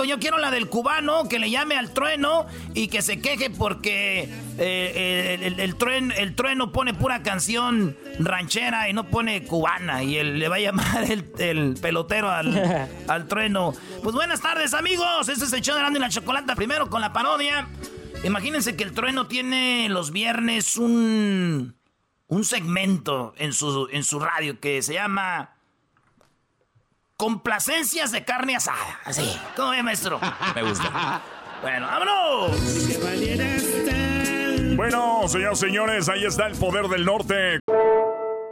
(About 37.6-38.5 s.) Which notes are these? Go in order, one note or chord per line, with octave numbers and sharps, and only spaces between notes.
A4 E5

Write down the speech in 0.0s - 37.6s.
Yo quiero la del cubano que le llame al trueno y que se queje porque eh, el, el, el, trueno pone pura canción ranchera y no pone cubana. Y él, le va a llamar el, pelotero al, al, trueno. Pues buenas tardes, amigos. Este es el show de y la Chocolata. Primero con la parodia. Imagínense que el trueno tiene los viernes un, un segmento en su, en su radio que se llama Complacencias de carne asada. Así. ¿Cómo ve, maestro? Me gusta. Bueno, vámonos. Bueno, señoras y señores, ahí está el poder del norte.